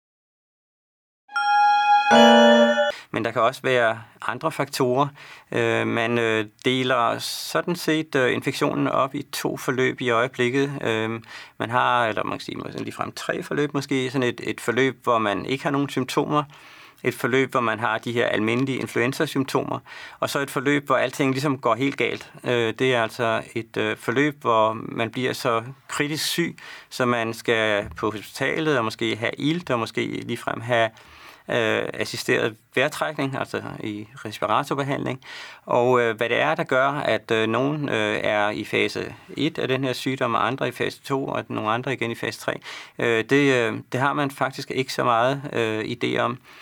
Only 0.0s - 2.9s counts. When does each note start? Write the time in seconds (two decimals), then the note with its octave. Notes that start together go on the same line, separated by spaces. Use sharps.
1.36 G#5 F6
2.11 A#3 B4 D5 E5 F#6 F#7